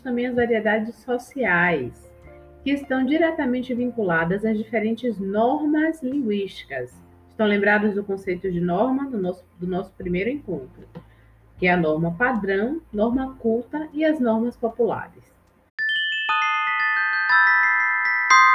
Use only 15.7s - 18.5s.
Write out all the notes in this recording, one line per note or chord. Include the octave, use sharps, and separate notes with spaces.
A6
G7
F#7
E7
A5 D#6 F#6 D#7
C7
C7
B6
A6
G6
G6
B5 E6 G6 A6
B6
C7
C7
B6
C6 D#6 G6 C7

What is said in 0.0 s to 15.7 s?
também as variedades sociais, que estão diretamente vinculadas às diferentes normas linguísticas. Estão lembrados do conceito de norma do nosso, do nosso primeiro encontro, que é a norma padrão, norma culta e as normas populares.